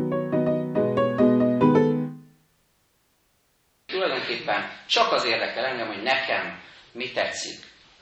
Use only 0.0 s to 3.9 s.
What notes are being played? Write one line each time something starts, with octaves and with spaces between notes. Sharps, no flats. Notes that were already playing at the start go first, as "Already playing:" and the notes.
Already playing: D#3 F#3 B3
C#5
D#3 F#3 B3 D#5
D#5
B2 G#3 B3 D#5
C#5
B2 G#3 B3 D#5
D#5
D#3 G#3 B3 B4
A4